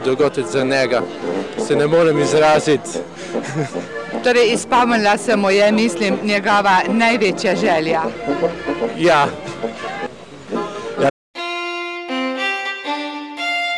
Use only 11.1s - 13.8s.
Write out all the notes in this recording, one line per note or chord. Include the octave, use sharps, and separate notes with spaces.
F4
C4
G4
D4
F5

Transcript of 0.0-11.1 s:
dogodek za njega. Se ne morem izraziti. Torej, izpomnila se mu je, mislim, njegova največja želja. Ja. Ja,